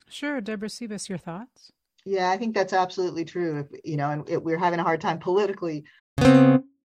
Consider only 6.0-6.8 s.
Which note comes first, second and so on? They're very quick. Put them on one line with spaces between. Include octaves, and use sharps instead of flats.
C#3 B3 C4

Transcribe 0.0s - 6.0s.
Sure, Deborah Sivas, your thoughts? Yeah, I think that's absolutely true. You know, and it, we're having a hard time politically